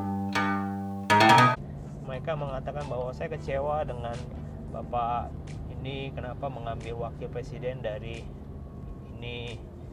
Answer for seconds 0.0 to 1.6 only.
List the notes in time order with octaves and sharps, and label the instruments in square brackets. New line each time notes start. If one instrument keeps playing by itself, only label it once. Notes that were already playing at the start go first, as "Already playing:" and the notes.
Already playing: [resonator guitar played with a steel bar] G2
G2
G#2
A2
A#2
B2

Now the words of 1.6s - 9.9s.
Mereka mengatakan bahwa saya kecewa dengan bapak ini kenapa mengambil wakil presiden dari ini